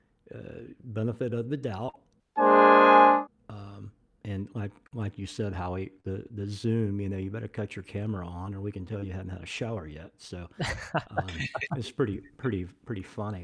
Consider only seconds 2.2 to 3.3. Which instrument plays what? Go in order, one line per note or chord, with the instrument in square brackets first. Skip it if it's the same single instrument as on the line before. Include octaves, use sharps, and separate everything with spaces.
[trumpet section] G#3 A#3 D4 G#4 C5 G#5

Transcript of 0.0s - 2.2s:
uh, benefit of the doubt.